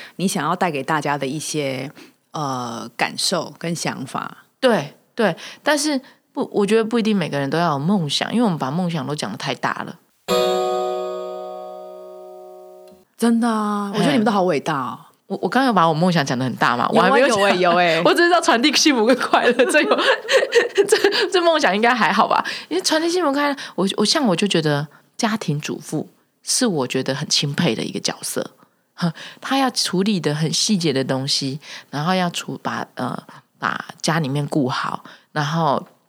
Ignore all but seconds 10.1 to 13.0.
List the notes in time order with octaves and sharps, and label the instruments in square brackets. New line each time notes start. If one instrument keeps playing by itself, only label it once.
[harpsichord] F#3 F#4 B4 D#5